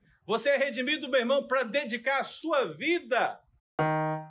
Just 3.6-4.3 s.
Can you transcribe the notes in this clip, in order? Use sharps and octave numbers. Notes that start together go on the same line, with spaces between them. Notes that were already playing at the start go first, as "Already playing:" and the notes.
D#3